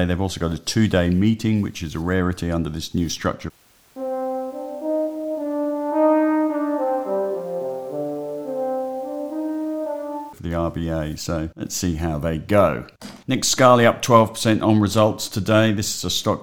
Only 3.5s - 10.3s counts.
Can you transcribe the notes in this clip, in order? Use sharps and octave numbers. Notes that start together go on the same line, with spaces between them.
C4
D4
D#4
D#4
D4
D#4
D4
C4
G3
F3
C3
D3
C4
D4
D#4
D4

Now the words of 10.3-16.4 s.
for the RBA. So let's see how they go. Nick Scali up 12% on results today. This is a stock